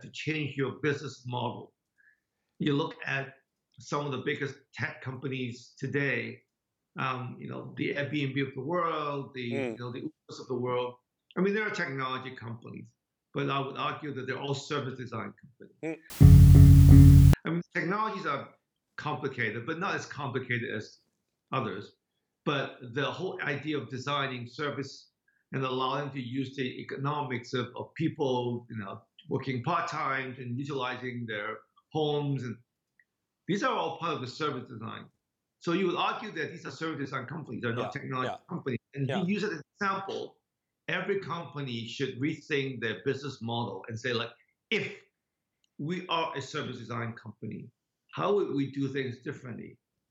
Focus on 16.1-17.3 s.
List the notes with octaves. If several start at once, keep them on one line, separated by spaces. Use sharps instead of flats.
G1 F2 C#3
G1 F2 C#3
G1 F2 C#3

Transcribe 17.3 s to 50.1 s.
I mean, technologies are complicated, but not as complicated as others. But the whole idea of designing service and allowing to use the economics of, of people, you know, working part time and utilizing their homes, and these are all part of the service design. So you would argue that these are service design companies, they're not yeah, technology yeah. companies. And yeah. you use it as an example, every company should rethink their business model and say, like, if we are a service design company, how would we do things differently?